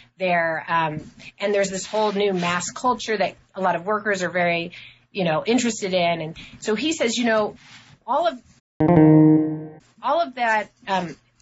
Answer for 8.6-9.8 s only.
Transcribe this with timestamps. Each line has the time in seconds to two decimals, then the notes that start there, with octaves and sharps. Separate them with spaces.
8.80 D#3
8.88 F3
8.96 D#3